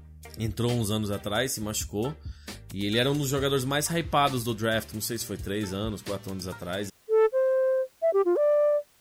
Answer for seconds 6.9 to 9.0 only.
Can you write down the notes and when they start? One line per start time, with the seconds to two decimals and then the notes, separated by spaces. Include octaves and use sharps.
7.10 A4
7.33 C5
8.02 E5
8.14 G4
8.25 F4
8.36 D5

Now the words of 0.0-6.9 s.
entrou uns anos atrás, se machucou. E ele era um dos jogadores mais hypados do draft, não sei se foi 3 anos, 4 anos atrás.